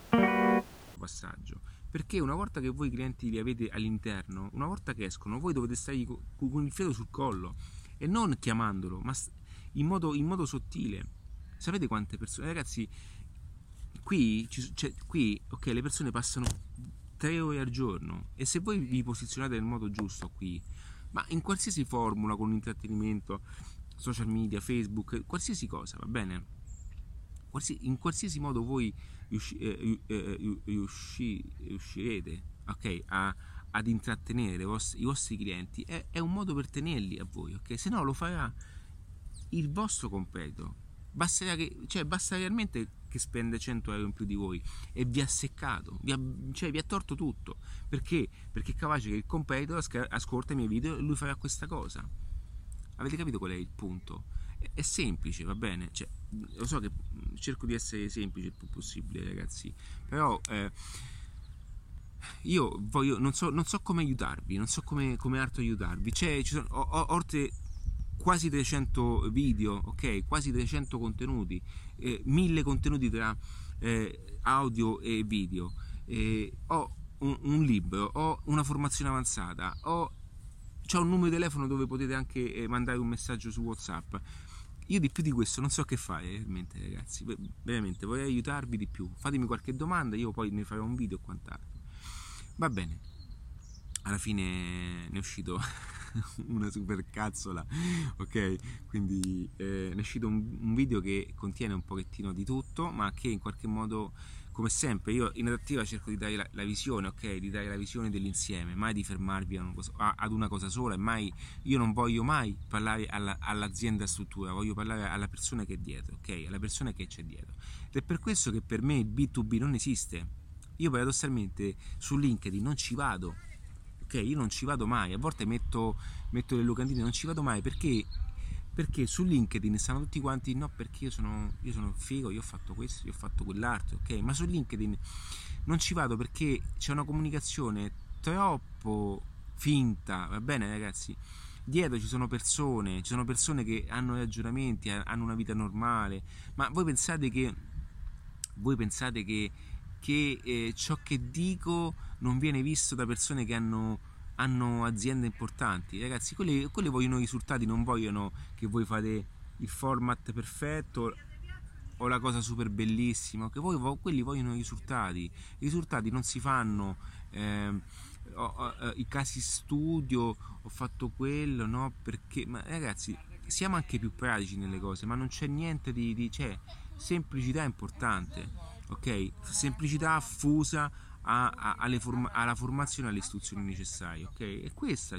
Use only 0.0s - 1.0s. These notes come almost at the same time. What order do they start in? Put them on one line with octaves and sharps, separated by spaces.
A#3 G3 F#4 B4